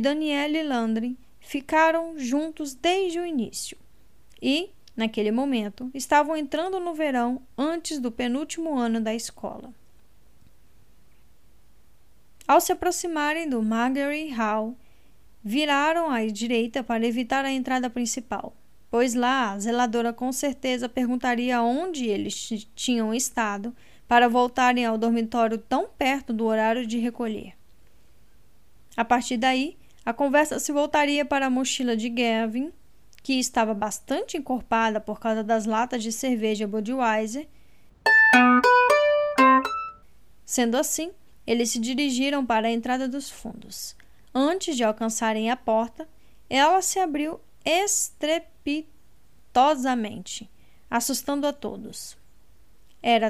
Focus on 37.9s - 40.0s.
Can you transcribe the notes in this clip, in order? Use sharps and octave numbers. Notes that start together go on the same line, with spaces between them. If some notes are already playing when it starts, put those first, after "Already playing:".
A5
B3
B4
D5
C4
E6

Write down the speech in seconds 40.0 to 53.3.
Sendo assim, eles se dirigiram para a entrada dos fundos. Antes de alcançarem a porta, ela se abriu estrepitosamente, assustando a todos. Era